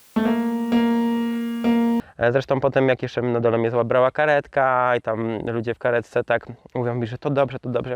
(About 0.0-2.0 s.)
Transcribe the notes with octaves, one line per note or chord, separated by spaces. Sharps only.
A3
A#3
A#3
A#3